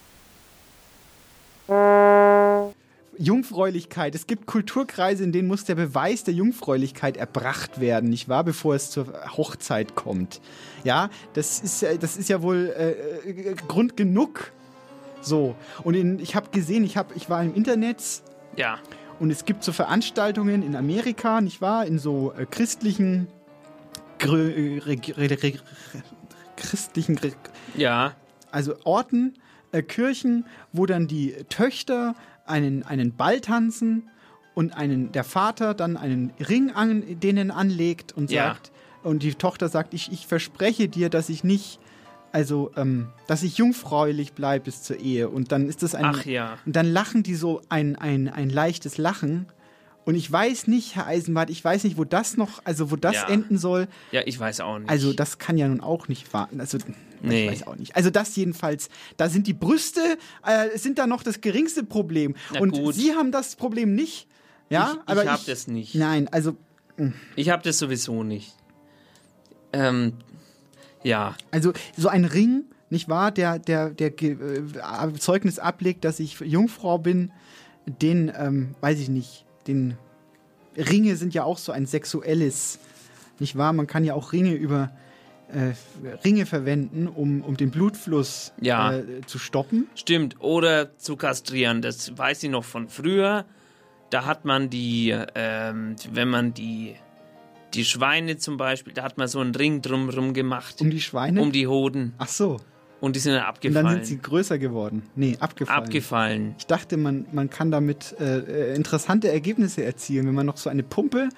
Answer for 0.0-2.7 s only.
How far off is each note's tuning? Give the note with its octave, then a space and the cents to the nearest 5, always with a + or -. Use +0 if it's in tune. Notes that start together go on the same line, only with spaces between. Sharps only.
G#3 -35